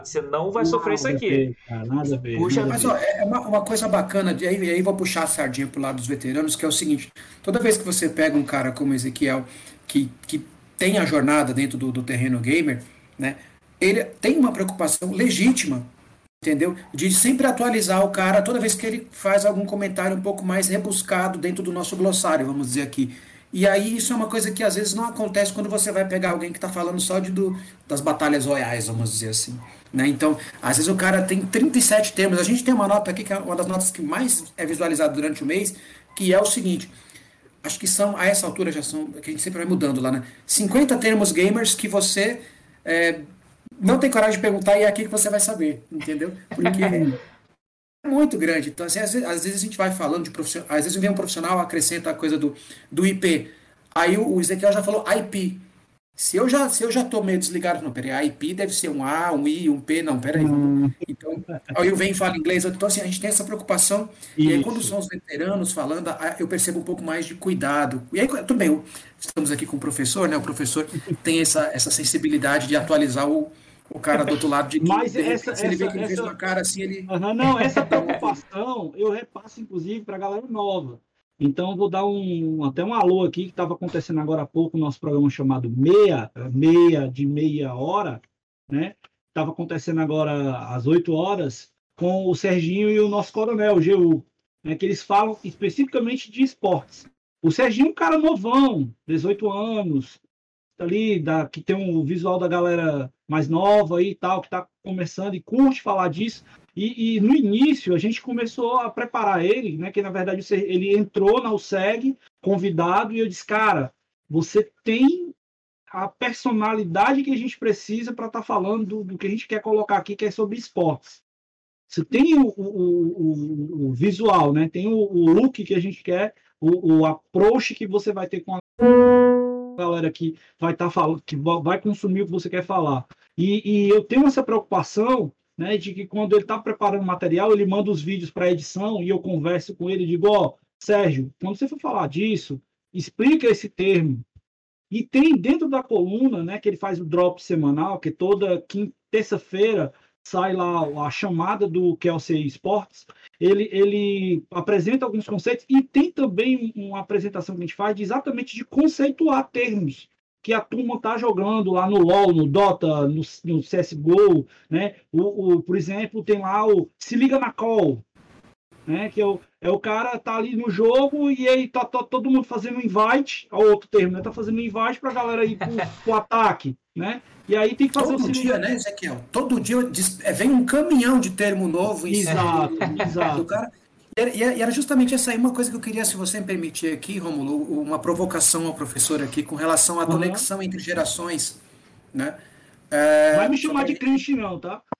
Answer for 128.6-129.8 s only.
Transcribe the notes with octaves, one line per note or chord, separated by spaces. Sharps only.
B3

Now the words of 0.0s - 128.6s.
Você não vai nada sofrer isso aqui. Cara, nada ver. Puxa, mas ó, é uma, uma, coisa bacana, e aí, aí vou puxar a sardinha pro lado dos veteranos, que é o seguinte: toda vez que você pega um cara como Ezequiel, que, que tem a jornada dentro do, do terreno gamer, né? Ele tem uma preocupação legítima, entendeu? De sempre atualizar o cara toda vez que ele faz algum comentário um pouco mais rebuscado dentro do nosso glossário, vamos dizer aqui. E aí isso é uma coisa que às vezes não acontece quando você vai pegar alguém que está falando só de, do, das batalhas royais, vamos dizer assim. Né? Então, às vezes o cara tem 37 termos. A gente tem uma nota aqui, que é uma das notas que mais é visualizada durante o mês, que é o seguinte acho que são, a essa altura já são, que a gente sempre vai mudando lá, né? 50 termos gamers que você é, não tem coragem de perguntar e é aqui que você vai saber, entendeu? Porque é muito grande. Então, assim, às vezes, às vezes a gente vai falando de profissional, às vezes vem um profissional, acrescenta a coisa do, do IP. Aí o, o Ezequiel já falou IP. Se eu já, se eu já tô meio desligado, não, peraí, a IP deve ser um A, um I, um P, não, peraí. Hum. Então, aí eu venho e falo inglês. Então, assim, a gente tem essa preocupação. Isso. E aí, quando são os veteranos falando, eu percebo um pouco mais de cuidado. E aí, tudo bem, estamos aqui com o professor, né? O professor tem essa, essa sensibilidade de atualizar o, o cara do outro lado de que, Mas essa, se ele vê que ele essa... fez uma cara assim, ele. Uhum, não, essa preocupação eu repasso, inclusive, para a galera nova. Então, vou dar um, até um alô aqui, que estava acontecendo agora há pouco, o nosso programa chamado Meia, meia de meia hora, né? Estava acontecendo agora às 8 horas, com o Serginho e o nosso coronel, o GU, né? que eles falam especificamente de esportes. O Serginho é um cara novão, 18 anos, ali, da, que tem um visual da galera mais nova e tal, que está começando e curte falar disso. E, e, no início a gente começou a preparar ele, né? Que na verdade ele entrou na USEG convidado e eu disse, cara, você tem a personalidade que a gente precisa para estar tá falando do, do, que a gente quer colocar aqui, que é sobre esportes. Você tem o, o, o, o visual, né? Tem o, look que a gente quer, o, approach que você vai ter com a